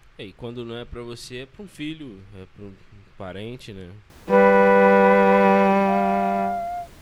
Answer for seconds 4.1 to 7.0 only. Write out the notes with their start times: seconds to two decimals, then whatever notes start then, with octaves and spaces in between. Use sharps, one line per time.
4.30 G3 B4
5.86 F5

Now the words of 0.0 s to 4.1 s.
É, E quando não é pra você, é pra um filho, é pra um parente, né?